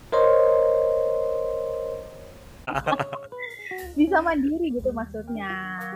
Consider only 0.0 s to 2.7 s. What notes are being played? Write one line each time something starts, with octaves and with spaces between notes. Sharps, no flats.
A#4 C5 C#5 D#5 C6